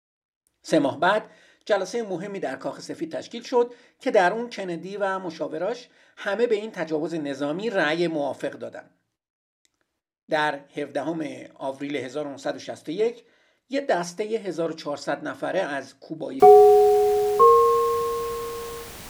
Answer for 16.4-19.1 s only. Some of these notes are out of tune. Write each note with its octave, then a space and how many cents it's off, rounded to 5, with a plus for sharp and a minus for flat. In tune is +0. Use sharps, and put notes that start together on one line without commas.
G#4 +0 F#5 +0
A#4 +0 C6 +45